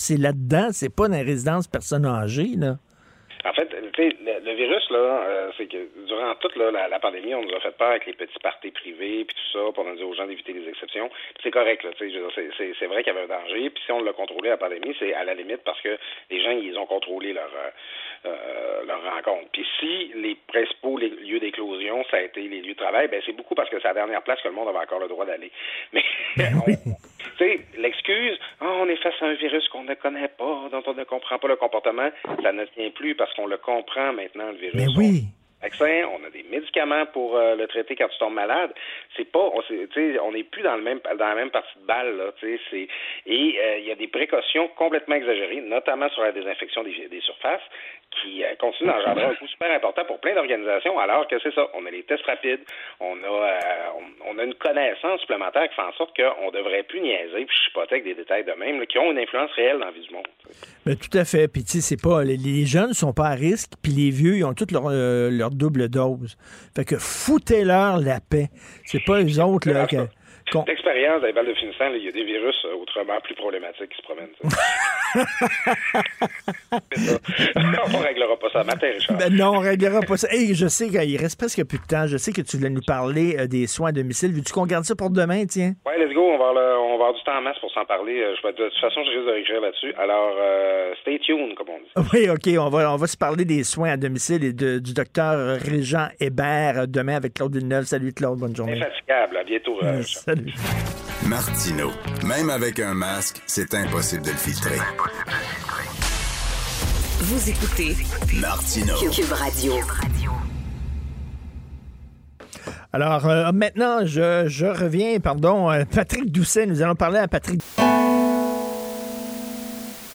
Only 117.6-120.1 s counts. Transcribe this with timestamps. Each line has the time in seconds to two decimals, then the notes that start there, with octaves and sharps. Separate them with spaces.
117.78 A3 B3 G#5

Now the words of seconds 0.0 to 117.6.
C'est là-dedans, c'est pas dans les résidences personnes âgées, là. En fait, le, le virus, là, euh, c'est que durant toute là, la, la pandémie, on nous a fait peur avec les petits parties privés puis tout ça, pour a dit aux gens d'éviter les exceptions. C'est correct, là, dire, c'est- vrai qu'il y avait un danger. Puis si on l'a contrôlé la pandémie, c'est à la limite parce que les gens, ils ont contrôlé leur euh, euh, leur rencontre. Puis si les principaux les lieux d'éclosion, ça a été les lieux de travail, ben c'est beaucoup parce que c'est la dernière place que le monde avait encore le droit d'aller. Mais sais, l'excuse, Ah, on est face à un virus qu'on ne connaît pas, dont on ne comprend pas le comportement, ça ne tient plus parce qu'on le comprend maintenant, le virus. Mais oui. Vaccin, on a des médicaments pour euh, le traiter quand tu tombes malade. C'est pas, on, n'est plus dans le même dans la même partie de balle là. C'est et euh, il y a des précautions complètement exagérées, notamment sur la désinfection des, surfaces, qui euh, continuent d'engendrer un coût super important pour plein d'organisations. Alors que c'est ça, on a les tests rapides, on a euh, on, a une connaissance supplémentaire qui fait en sorte qu'on devrait plus niaiser puis chipoter avec des détails de même qui ont une influence réelle dans la vie du monde. Ben, tout à fait. Puis, tu sais, c'est pas. Les, les jeunes sont pas à risque, puis les vieux, ils ont toutes leur double dose. Fait que foutez-leur la paix. C'est pas eux autres, là, que- qu'on- L'expérience des balles de finissant, il y a des virus euh, autrement plus problématiques qui se promènent. ça. On réglera pas ça matin, Richard. Ben non, on réglera pas ça. Hey, je sais qu'il reste presque plus de temps. Je sais que tu voulais nous parler euh, des soins à domicile. Veux-tu qu'on garde ça pour demain, tiens? Ouais, let's go, on va, le- on va avoir du temps en masse pour s'en parler. Euh, Je vais, de toute façon, je risque de réécrire là-dessus. Alors, euh, stay tuned, comme on dit. Oui, OK. On va, on va se parler des soins à domicile et de- du docteur Régent Hébert demain avec Claude Villeneuve. Salut, Claude. Bonne journée. Infatigable. À bientôt, Richard. Salut. Martino. Même avec un masque, c'est impossible de le filtrer. Vous écoutez Martino. Cube Radio. Alors euh, maintenant, je, je reviens, pardon, euh, Patrick Doucet, nous allons parler à Patrick